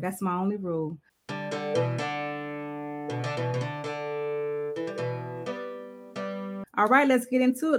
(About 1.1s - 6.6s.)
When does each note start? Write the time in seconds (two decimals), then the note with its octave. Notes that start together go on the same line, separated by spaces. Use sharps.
1.29 D3 G3
1.51 D3 G3
1.75 B2 E3
1.98 D3
3.10 B2
3.24 D3
3.37 B2 E3
3.54 B2
3.61 D3
3.84 D3
4.76 E3
4.87 G3
4.98 B2 E3
5.46 G3 B3
6.16 G3 B3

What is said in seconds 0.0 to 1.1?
That's my only rule.